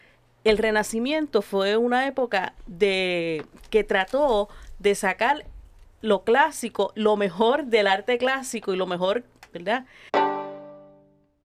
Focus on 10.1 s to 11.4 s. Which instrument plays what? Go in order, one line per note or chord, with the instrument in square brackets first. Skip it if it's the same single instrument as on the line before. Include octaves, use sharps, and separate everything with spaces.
[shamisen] D3 G3 D4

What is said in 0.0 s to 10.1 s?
el Renacimiento fue una época de que trató de sacar lo clásico, lo mejor del arte clásico y lo mejor, ¿verdad?